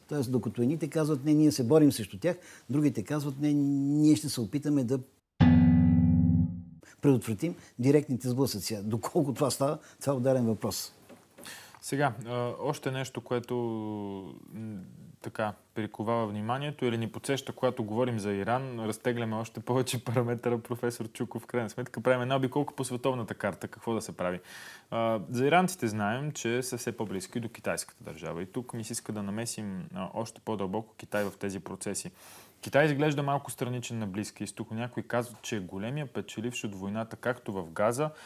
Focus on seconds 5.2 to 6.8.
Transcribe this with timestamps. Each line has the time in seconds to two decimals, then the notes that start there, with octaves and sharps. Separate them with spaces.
5.40 G#1 F2 B3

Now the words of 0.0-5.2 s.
Тоест, докато едните казват, не, ние се борим срещу тях, другите казват, не, ние ще се опитаме да